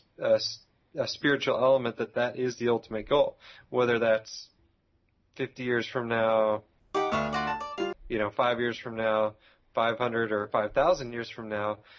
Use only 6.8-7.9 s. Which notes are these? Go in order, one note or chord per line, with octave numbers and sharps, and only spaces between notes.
D#4 G4 F#5 G5 D6
D2 B3 D4 E5 F5 C#6
F4 F#4 D5
A5
D5
G3 F4 F5